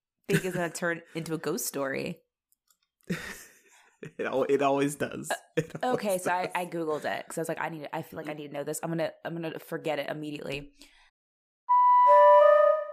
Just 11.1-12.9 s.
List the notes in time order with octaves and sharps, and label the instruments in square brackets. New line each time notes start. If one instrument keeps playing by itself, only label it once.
[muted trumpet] B5
[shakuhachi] D5
[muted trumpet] D#5